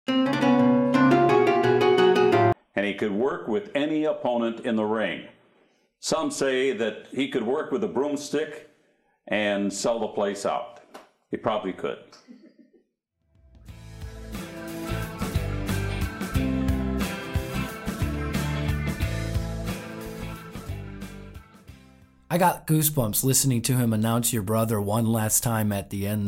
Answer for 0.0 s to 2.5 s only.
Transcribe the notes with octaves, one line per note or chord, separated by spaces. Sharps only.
C4
C#2 C#4
D4
B3 C#4
B2
C#2 C4 D4
F4 G4
B2 F#4 G#4
F4 G4
B2 F#4 G#4
F#4 G#4
F#3 F#4 G#4
F#4 G#4
A2 F4 G4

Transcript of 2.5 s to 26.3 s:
and he could work with any opponent in the ring. Some say that he could work with a broomstick and sell the place out. He probably could. I got goosebumps listening to him announce your brother one last time at the end